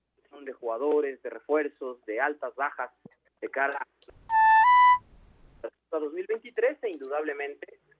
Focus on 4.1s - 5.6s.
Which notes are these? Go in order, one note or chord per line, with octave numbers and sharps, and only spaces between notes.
A5
B5